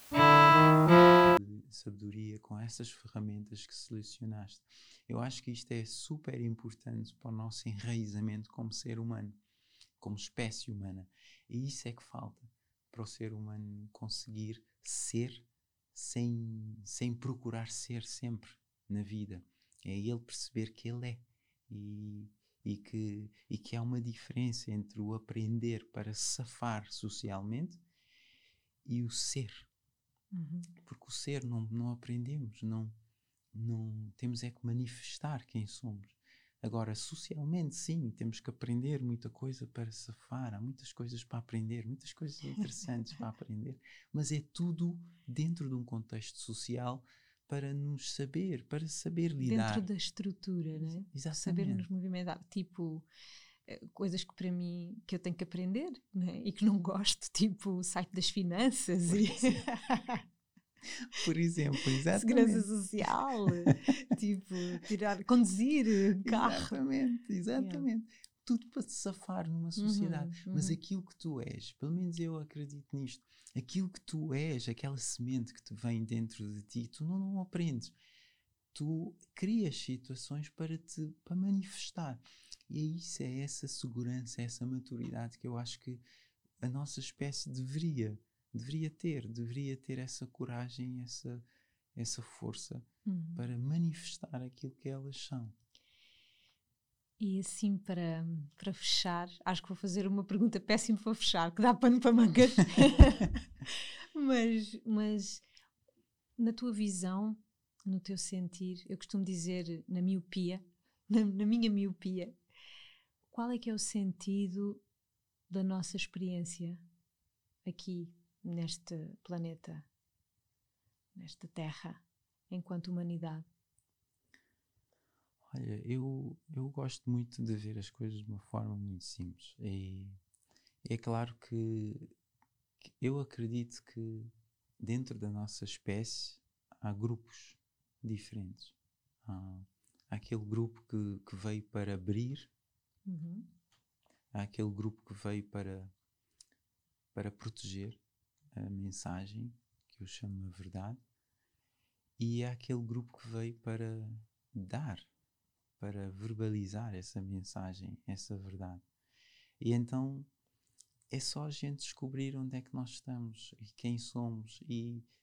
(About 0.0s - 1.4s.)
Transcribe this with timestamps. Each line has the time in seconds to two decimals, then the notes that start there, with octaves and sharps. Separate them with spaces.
0.14 D3 E4
0.51 D#3
0.88 F3 E4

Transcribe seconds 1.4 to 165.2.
sabedoria com essas ferramentas que selecionaste. Eu acho que isto é super importante para o nosso enraizamento como ser humano como espécie humana. E isso é que falta para o ser humano conseguir ser sem, sem procurar ser sempre na vida. É ele perceber que ele é e, e, que, e que há uma diferença entre o aprender para safar socialmente e o ser. Uhum. Porque o ser não, não aprendemos, não, não temos é que manifestar quem somos. Agora, socialmente, sim, temos que aprender muita coisa para safar, há muitas coisas para aprender, muitas coisas interessantes para aprender, mas é tudo dentro de um contexto social para nos saber, para saber lidar. Dentro da estrutura, né? Exatamente. Saber nos movimentar. Tipo, eh, coisas que para mim que eu tenho que aprender né? e que não gosto, tipo o site das finanças e Por exemplo, exatamente. Segurança social, tipo, tirar, conduzir carro. Exatamente, exatamente. Yeah. Tudo para te safar numa sociedade. Uhum, uhum. Mas aquilo que tu és, pelo menos eu acredito nisto, aquilo que tu és, aquela semente que te vem dentro de ti, tu não, não aprendes. Tu crias situações para te para manifestar. E é isso, é essa segurança, é essa maturidade que eu acho que a nossa espécie deveria deveria ter, deveria ter essa coragem, essa, essa força uhum. para manifestar aquilo que elas são. E assim, para, para fechar, acho que vou fazer uma pergunta péssima para fechar, que dá pano para mangas. mas, mas, na tua visão, no teu sentir, eu costumo dizer na miopia, na, na minha miopia, qual é que é o sentido da nossa experiência aqui neste planeta, nesta Terra, enquanto humanidade? Olha, eu, eu gosto muito de ver as coisas de uma forma muito simples. E é claro que, que eu acredito que dentro da nossa espécie há grupos diferentes. Há, há aquele grupo que, que veio para abrir, uhum. há aquele grupo que veio para, para proteger a mensagem, que eu chamo a verdade, e há aquele grupo que veio para dar para verbalizar essa mensagem, essa verdade. E então é só a gente descobrir onde é que nós estamos e quem somos, e,